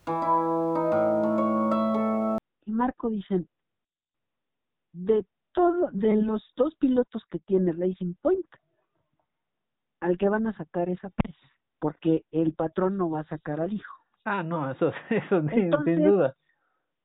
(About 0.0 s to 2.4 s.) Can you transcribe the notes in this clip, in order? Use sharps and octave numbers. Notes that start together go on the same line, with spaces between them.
E3
E4
D#4
A2
A3
C#5
E5
A4